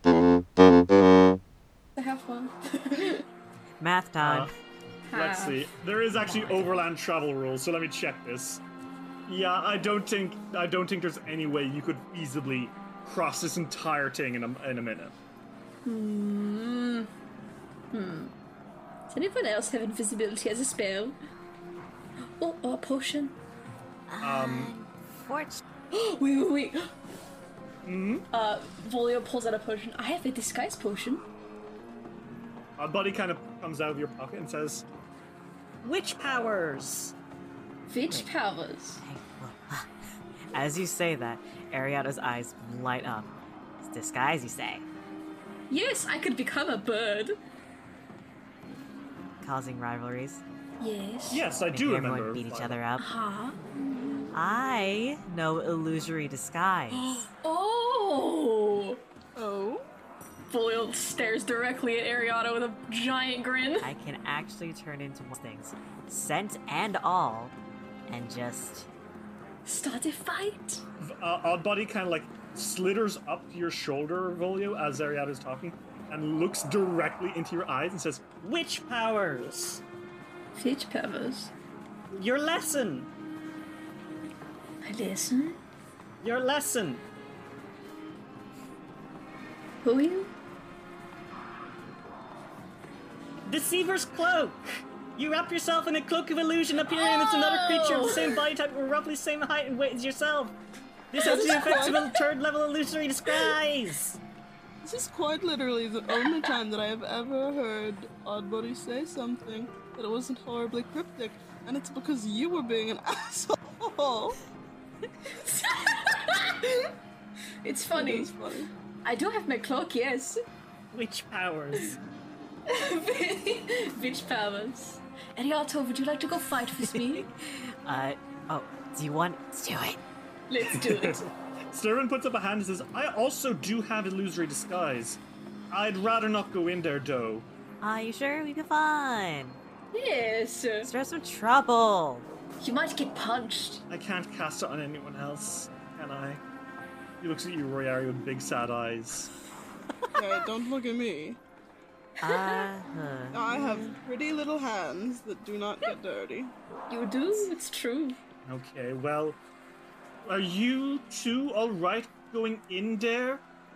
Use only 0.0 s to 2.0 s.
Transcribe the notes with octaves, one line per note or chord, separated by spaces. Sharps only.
F2
E2
F2
F#2
F2
G2
F#2